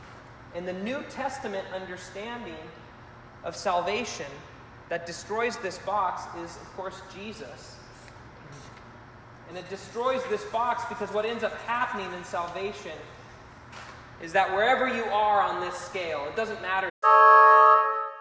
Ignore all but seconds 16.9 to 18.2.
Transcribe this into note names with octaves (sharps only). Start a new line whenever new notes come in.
A4 C#5 D#5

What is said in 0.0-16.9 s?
And the New Testament understanding of salvation that destroys this box is, of course, Jesus. And it destroys this box because what ends up happening in salvation is that wherever you are on this scale, it doesn't matter.